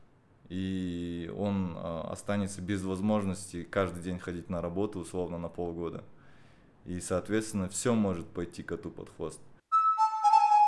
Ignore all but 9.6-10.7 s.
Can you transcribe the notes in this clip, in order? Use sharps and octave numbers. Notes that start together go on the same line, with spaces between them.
E6
A5
G#5
A5
G#5
G#5